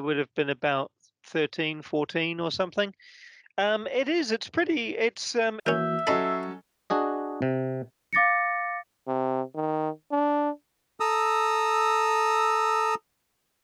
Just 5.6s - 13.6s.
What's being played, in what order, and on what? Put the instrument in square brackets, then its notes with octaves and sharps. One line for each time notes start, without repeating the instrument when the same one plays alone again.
[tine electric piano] E3 A#3 F#4 [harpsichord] C#4 A#4 [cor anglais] E5 [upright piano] G6
[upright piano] F#3 C#4 A4 [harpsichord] D#5 B5 [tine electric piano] C7
[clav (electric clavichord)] D4 F#4 G#4 D#5
C3
[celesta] F5 D6 A6 A#6 C#7
[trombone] C3
D#3
D4
[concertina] A4 A#5 D#6 E6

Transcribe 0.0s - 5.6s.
would have been about 13, 14 or something. Um, it is. It's pretty. It's um,